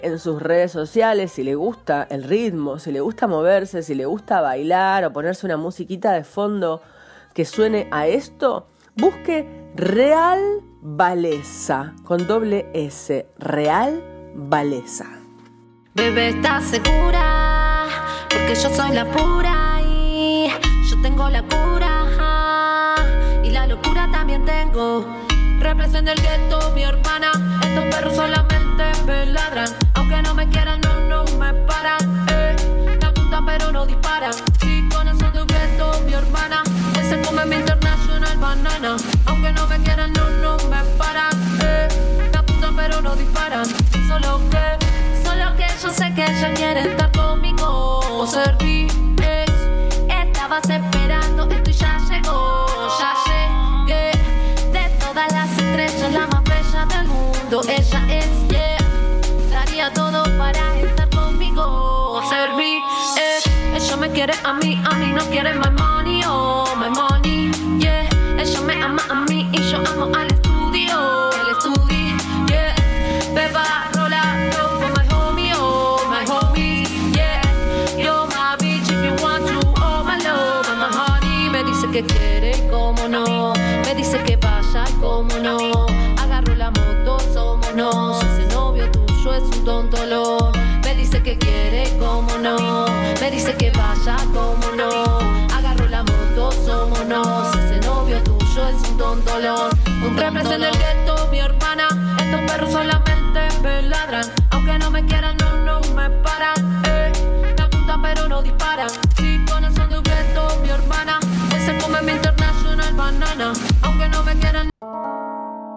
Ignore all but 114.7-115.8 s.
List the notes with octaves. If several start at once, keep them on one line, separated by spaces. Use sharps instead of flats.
A3
D#4
C#4